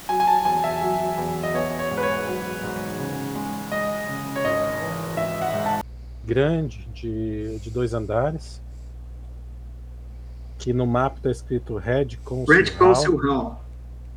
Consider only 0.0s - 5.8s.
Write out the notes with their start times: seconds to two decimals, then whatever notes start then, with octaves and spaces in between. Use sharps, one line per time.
0.09 F#3 G#5
0.20 G#5
0.27 A5
0.45 E2 G#5
0.64 E5
0.81 F#3
1.18 E2
1.43 D#5
1.54 B3 C#5
1.79 C#5
1.91 G#2
1.97 B4
2.03 C#5
2.27 F#3
2.63 G#2
2.99 C#3
3.35 G#3
3.72 G#3 D#5
4.08 C#3
4.36 C#5
4.45 G#1 D#5
4.81 E3
5.17 G#1 E5
5.42 F#5
5.54 G#2
5.66 A5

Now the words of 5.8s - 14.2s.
grande, de, de dois andares. Que no mapa tá escrito Red Council Red Hall. Council Hall.